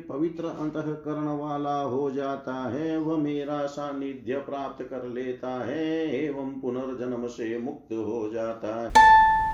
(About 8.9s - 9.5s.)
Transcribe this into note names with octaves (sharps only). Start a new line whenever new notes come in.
A5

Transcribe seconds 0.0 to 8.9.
पवित्र अंतकरण वाला हो जाता है, वह मेरा सानिध्य प्राप्त कर लेता है, एवं पुनर्जन्म से मुक्त हो जाता